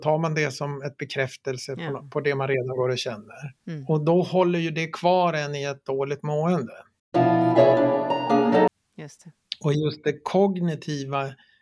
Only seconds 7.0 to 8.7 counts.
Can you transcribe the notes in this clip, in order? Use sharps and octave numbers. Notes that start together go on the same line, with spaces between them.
B2 F3 D4 E4 F4
E4 G#4 C#5 D5 E5 F5
D4
A#5
A#3 D4 G#4
F#3 G3 D#4 A4 D#5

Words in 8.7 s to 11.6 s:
Just. Och just det kognitiva